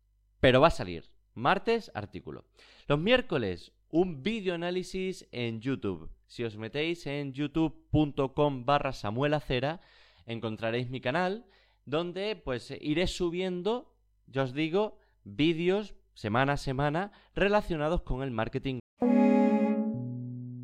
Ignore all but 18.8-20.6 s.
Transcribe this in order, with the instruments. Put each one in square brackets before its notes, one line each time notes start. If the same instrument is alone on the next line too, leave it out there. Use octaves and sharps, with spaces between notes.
[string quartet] G#3 C#4 G#4 [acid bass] B3
[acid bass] A3
B2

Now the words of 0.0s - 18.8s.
Pero va a salir. Martes, artículo. Los miércoles, un vídeo análisis en YouTube. Si os metéis en youtube.com barra samuelacera, encontraréis mi canal, donde pues iré subiendo, ya os digo, vídeos semana a semana relacionados con el marketing